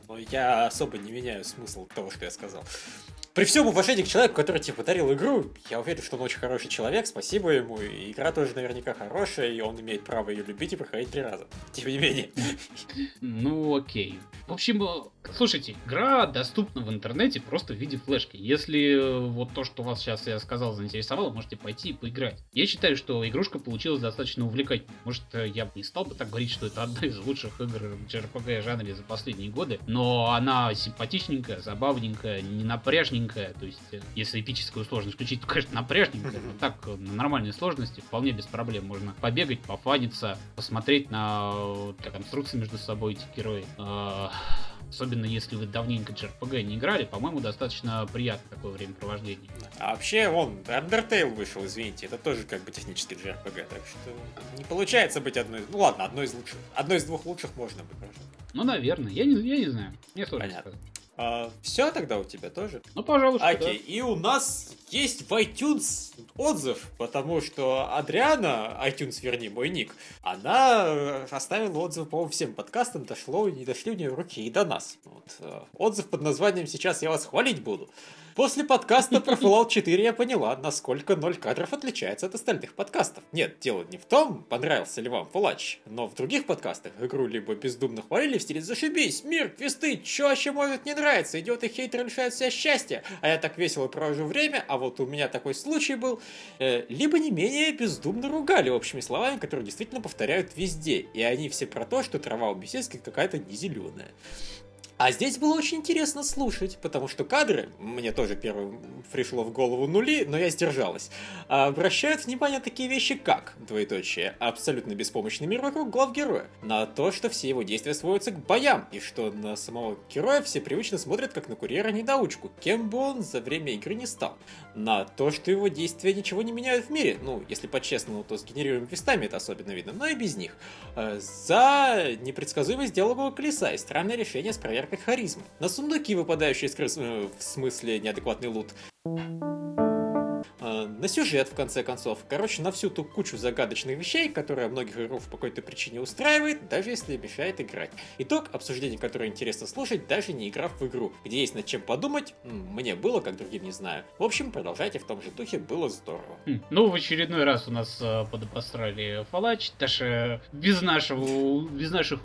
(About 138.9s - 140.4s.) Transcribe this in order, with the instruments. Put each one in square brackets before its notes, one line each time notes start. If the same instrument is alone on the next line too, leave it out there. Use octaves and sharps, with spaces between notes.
[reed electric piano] E3
D4
[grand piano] A3 [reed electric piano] D4
[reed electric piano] D4